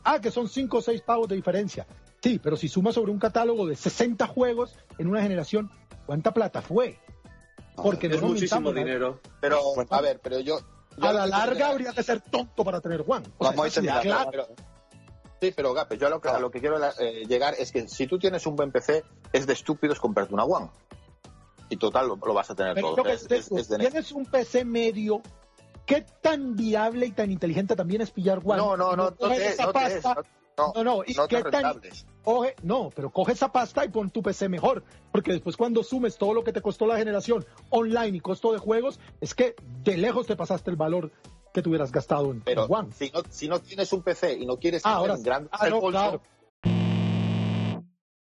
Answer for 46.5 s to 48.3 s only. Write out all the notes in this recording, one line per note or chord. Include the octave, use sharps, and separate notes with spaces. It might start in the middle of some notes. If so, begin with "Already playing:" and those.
A2 F3